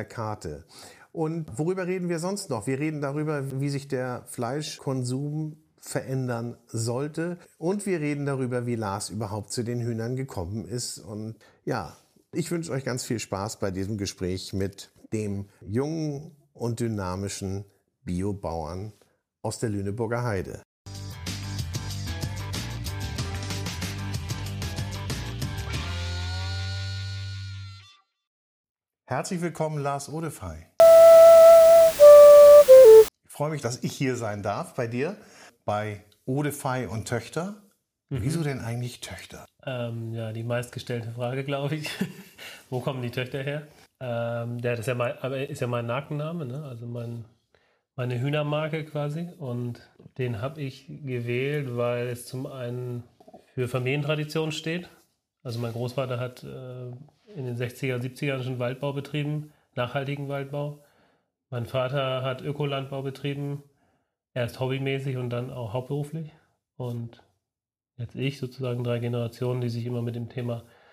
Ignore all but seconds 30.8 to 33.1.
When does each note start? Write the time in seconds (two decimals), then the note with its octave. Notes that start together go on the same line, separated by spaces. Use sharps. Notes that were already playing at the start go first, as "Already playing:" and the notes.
Already playing: E5
32.00 D5
32.68 C5
32.85 A4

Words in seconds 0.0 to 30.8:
Karte. Und worüber reden wir sonst noch? Wir reden darüber, wie sich der Fleischkonsum verändern sollte. Und wir reden darüber, wie Lars überhaupt zu den Hühnern gekommen ist. Und ja, ich wünsche euch ganz viel Spaß bei diesem Gespräch mit dem jungen und dynamischen Biobauern aus der Lüneburger Heide. Herzlich willkommen, Lars Odefey.